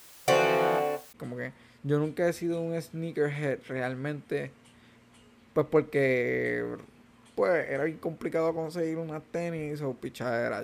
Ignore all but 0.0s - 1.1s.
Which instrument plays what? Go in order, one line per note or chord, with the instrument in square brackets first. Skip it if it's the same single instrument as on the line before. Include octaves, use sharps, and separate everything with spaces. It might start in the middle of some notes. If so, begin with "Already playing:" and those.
[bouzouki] D3 C4 F#4 [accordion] E3 F3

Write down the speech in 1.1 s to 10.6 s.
Como que yo nunca he sido un sneakerhead realmente. Pues porque pues era bien complicado conseguir unas tenis o pichadera.